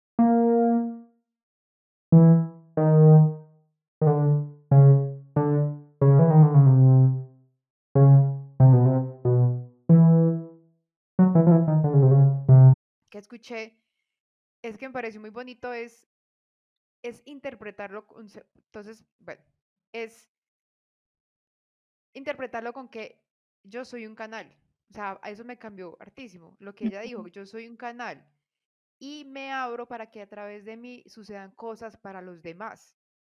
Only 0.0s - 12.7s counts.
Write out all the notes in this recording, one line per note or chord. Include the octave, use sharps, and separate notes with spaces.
A#3
E3
D#3
D#3
D3
C#3
D3
C#3
E3
D#3
D3
C#3
C3
C#3
C3
B2
C3
B2
E3
F#3
E3
F3
E3
D#3
D3
C#3
C3
C#3
C3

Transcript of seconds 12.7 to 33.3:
que escuché, es que me pareció muy bonito, es, es interpretarlo, entonces, bueno, es interpretarlo con que yo soy un canal, o sea, eso me cambió hartísimo. Lo que ella dijo, yo soy un canal y me abro para que a través de mí sucedan cosas para los demás.